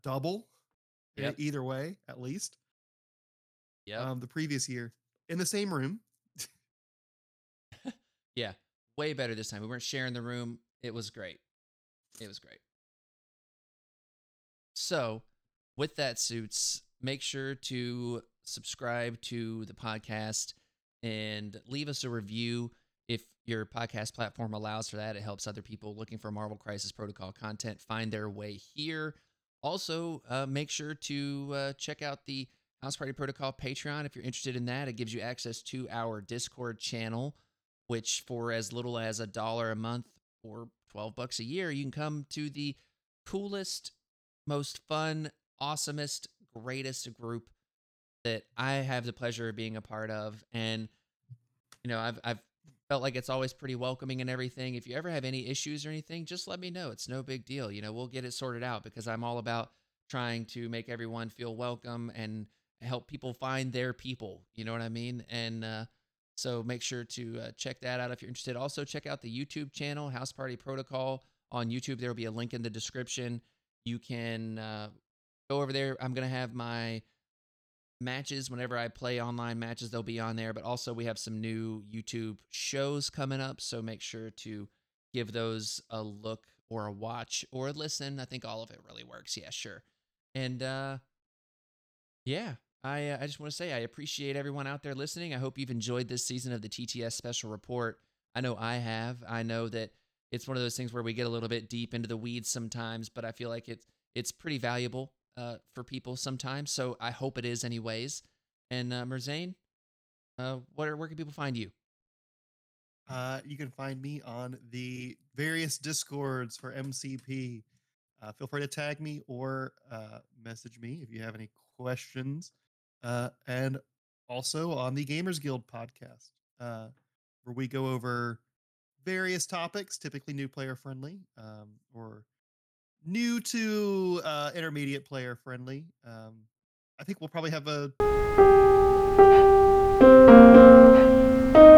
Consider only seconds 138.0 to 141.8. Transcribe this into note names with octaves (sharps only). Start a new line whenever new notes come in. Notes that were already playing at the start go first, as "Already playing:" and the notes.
Already playing: G#4
G4
G4
C4
A#3
C4
D#4